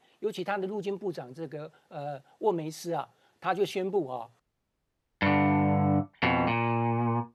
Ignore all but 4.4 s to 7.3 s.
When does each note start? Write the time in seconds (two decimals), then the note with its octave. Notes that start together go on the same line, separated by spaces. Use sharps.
5.22 G2 D3
6.23 F2 B2
6.47 A#2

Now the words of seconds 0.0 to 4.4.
尤其他的陆军部长这个呃沃梅斯啊，他就宣布啊。